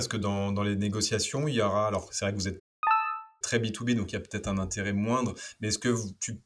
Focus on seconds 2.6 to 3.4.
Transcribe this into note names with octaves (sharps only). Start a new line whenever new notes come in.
A5 D#6 E6